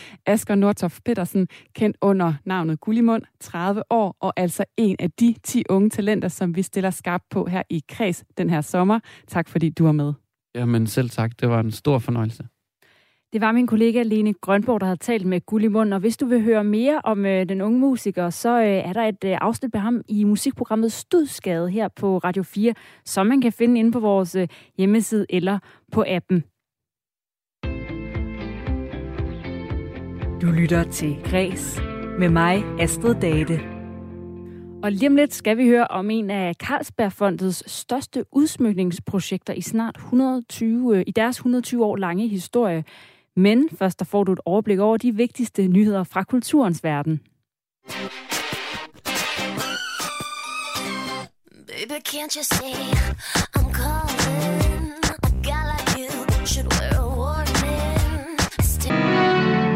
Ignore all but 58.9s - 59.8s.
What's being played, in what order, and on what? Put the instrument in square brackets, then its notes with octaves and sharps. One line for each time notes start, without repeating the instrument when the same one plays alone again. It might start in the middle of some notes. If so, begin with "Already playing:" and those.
Already playing: [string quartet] C3 D#3 G3 B3 E4
[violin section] F#4
[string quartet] F2 D3 F#3 A3